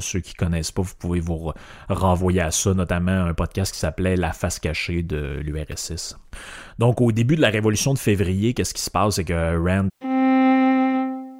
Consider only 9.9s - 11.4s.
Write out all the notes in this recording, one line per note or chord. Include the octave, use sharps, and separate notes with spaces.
C4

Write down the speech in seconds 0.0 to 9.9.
Ceux qui connaissent pas, vous pouvez vous renvoyer à ça, notamment un podcast qui s'appelait La face cachée de l'URSS. Donc au début de la révolution de février, qu'est-ce qui se passe, c'est que Rand